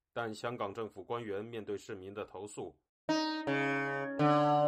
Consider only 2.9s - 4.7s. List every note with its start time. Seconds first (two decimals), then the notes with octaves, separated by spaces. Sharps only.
3.09 D#4
3.47 C#3
4.19 D3